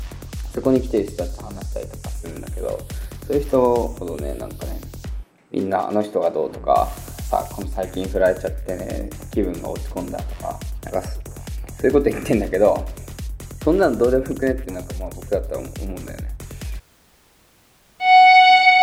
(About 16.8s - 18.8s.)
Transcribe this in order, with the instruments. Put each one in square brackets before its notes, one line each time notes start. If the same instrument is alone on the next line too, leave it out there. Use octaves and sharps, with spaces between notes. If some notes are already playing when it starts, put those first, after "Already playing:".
[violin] F#5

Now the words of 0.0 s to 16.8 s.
そこに来てる人たちと話したりとかするんだけど、そういう人ほどね、なんかね、みんなあの人がどうとか、さ、この最近振られちゃってね、気分が落ち込んだとか、なんかそういうこと言ってんだけど、そんなのどうでもよくねってなんかまあ僕だったら思うんだよね。